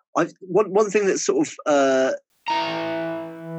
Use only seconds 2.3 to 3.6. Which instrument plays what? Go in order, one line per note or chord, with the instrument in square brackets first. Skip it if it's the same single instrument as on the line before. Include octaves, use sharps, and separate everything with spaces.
[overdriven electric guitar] E3 A#5